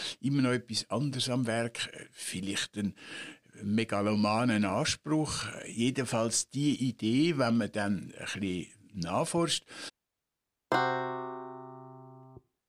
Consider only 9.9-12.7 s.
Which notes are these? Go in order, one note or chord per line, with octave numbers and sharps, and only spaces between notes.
C3 F#4 C5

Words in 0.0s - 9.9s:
immer noch etwas anderes am Werk. Äh, Vielleicht ein megalomanen Anspruch. Jedenfalls die Idee, wenn man dann ein bisschen nachforscht,